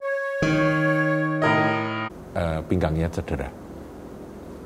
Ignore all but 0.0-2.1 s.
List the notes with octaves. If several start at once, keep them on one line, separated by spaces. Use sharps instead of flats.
C#5
D#3
A2 A#4 D#5